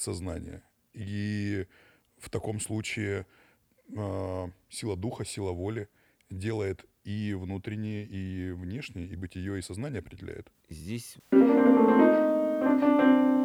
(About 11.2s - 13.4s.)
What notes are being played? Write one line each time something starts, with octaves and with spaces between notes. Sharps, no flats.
G3
A#3
D4
C4
A#3
A3
C4
D#4
C4
D4
D4
C4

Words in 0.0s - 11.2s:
сознание. И в таком случае сила духа, сила воли делает и внутреннее, и внешнее, и бытие, и сознание определяет. Здесь